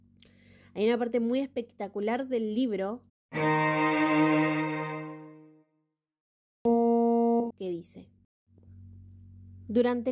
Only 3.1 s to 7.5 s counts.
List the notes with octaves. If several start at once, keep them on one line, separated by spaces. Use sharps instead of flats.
D#3 D#4 C5
A#3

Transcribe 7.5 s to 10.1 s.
que dice, durante